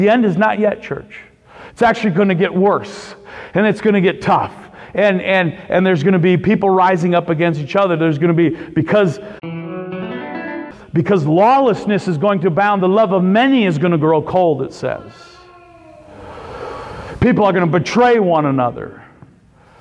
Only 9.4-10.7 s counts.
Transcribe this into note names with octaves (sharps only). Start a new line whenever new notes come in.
E3
F#3
F#3
A3
B3
D4
E4
D4